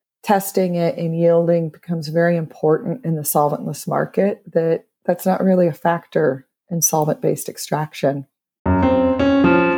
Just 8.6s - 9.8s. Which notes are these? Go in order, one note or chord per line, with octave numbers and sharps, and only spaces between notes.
F#2
C4
C#4
F3